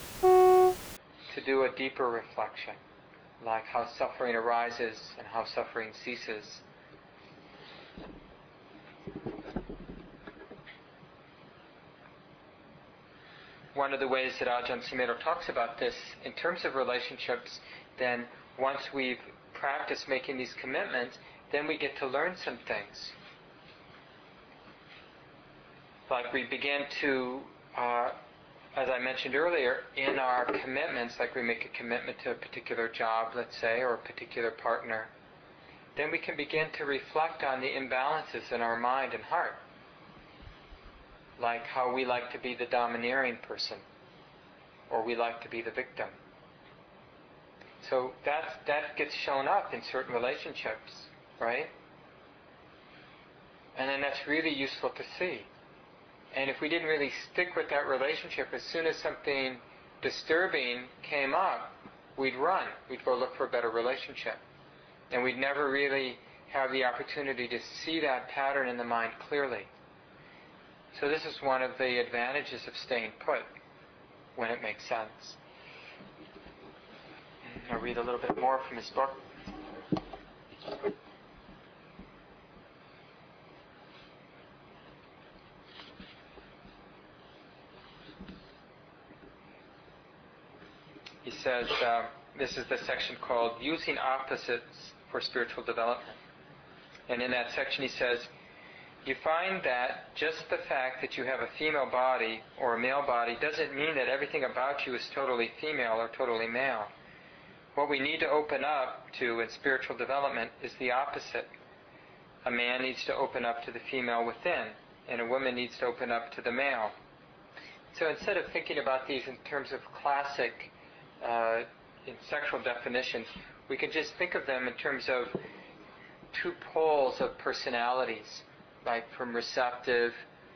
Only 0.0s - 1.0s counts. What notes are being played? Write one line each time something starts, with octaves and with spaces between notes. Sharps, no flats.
F#4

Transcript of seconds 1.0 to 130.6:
to do a deeper reflection, like how suffering arises and how suffering ceases. One of the ways that Ajahn Sumedho talks about this in terms of relationships then once we've practiced making these commitments, then we get to learn some things. Like we begin to, uh, as I mentioned earlier, in our commitments, like we make a commitment to a particular job, let's say, or a particular partner, then we can begin to reflect on the imbalances in our mind and heart. Like how we like to be the domineering person, or we like to be the victim so that that gets shown up in certain relationships, right? And then that's really useful to see. And if we didn't really stick with that relationship, as soon as something disturbing came up, we'd run. We'd go look for a better relationship. And we'd never really have the opportunity to see that pattern in the mind clearly. So this is one of the advantages of staying put when it makes sense. I'll read a little bit more from his book. He says, uh, this is the section called Using Opposites for Spiritual Development. And in that section he says, you find that just the fact that you have a female body or a male body doesn't mean that everything about you is totally female or totally male. What we need to open up to in spiritual development is the opposite. A man needs to open up to the female within, and a woman needs to open up to the male. So instead of thinking about these in terms of classic uh, sexual definitions, we can just think of them in terms of two poles of personalities, like from receptive